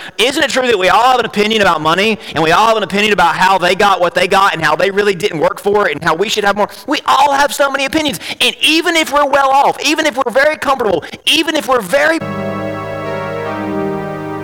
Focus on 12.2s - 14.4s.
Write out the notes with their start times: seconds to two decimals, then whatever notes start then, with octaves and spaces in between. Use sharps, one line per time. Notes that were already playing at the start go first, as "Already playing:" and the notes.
Already playing: G#2 D#3 G3 C#5 E5
13.04 A#4 C#5
13.44 G#2 D#3 G3 D#4 G4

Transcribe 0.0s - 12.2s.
Isn't it true that we all have an opinion about money, and we all have an opinion about how they got what they got, and how they really didn't work for it, and how we should have more? We all have so many opinions. And even if we're well off, even if we're very comfortable, even if we're very